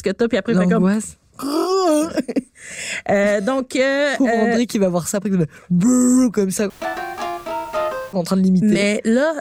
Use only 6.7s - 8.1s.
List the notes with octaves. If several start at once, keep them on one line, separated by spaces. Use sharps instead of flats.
E4 D5 F#5 A5
F4 F#4 G5
F4 F#4 G#5 D6
E4 A4 A#4
F4 A4 D#5 F5
C5